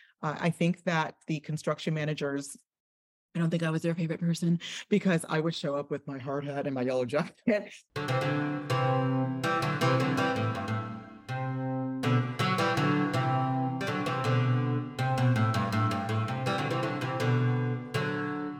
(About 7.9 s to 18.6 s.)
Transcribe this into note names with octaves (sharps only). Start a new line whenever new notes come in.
D3 F#3
C3 E3
D3 F#3
C3 E3
E3 G3
D3 F#3
C3 E3
D3 F#3
E3 G3
A2
G2
A2
C3
B2 D3
D3 F#3
E3 G3
D3 F#3
C3 E3
G3
D3 F#3
C3 E3
B2 D3
C3
B2
A2
G2
A2
G2
A2
C3
E3 G3
D3 F#3
C3 E3
D3 F#3
C3 E3
B2 D3
D3 F#3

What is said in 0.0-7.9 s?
uh, I think that the construction managers I don't think I was their favorite person because I would show up with my hard hat and my yellow jacket